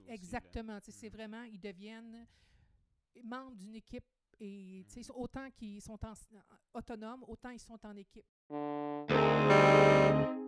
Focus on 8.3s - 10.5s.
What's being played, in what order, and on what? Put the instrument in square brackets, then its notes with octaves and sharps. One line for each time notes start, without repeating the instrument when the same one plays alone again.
[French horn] D3
[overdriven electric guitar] D2 [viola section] C4 D#4 G#4 [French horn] A#4
[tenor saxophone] G3 [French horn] D#5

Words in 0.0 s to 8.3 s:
aussi. Exactement. C'est Mhm. vraiment, ils deviennent membres d'une équipe. Et Mhm. autant qu'ils sont en- autonomes, autant ils sont en équipe.